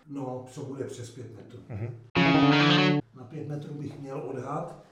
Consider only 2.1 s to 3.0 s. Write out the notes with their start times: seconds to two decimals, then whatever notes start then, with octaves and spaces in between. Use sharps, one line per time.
2.17 C#3 F3
2.26 E3
2.34 D#3
2.43 D3
2.53 D#3
2.60 E3
2.70 F3
2.78 F#3